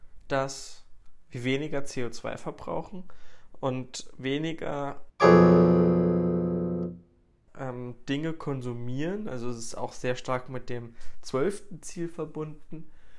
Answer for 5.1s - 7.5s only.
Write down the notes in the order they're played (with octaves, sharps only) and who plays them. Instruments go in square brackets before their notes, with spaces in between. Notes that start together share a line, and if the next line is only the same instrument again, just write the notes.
[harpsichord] B1 F2 G#4 C#5 D6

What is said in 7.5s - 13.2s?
ähm, Dinge konsumieren. Also es ist auch sehr stark mit dem zwölften Ziel verbunden,